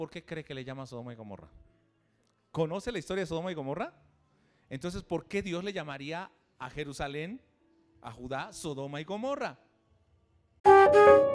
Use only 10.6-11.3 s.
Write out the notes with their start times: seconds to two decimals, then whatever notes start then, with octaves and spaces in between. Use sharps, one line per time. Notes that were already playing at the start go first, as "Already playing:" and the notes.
10.66 G4 G#5
10.86 D5
10.93 G#4
11.07 C#5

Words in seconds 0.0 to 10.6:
¿Por qué cree que le llama Sodoma y Gomorra? ¿Conoce la historia de Sodoma y Gomorra? Entonces, ¿por qué Dios le llamaría a Jerusalén, a Judá, Sodoma y Gomorra?